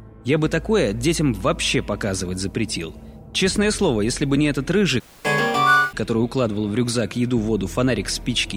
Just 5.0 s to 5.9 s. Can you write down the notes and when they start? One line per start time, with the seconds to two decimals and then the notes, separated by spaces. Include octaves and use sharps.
5.25 D3 G#3 B3 C#5 D6
5.38 G3 A#3 C4 G4
5.54 C#3 G4 F#5 D6
5.67 F#6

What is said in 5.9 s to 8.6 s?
который укладывал в рюкзак еду, воду, фонарик, спички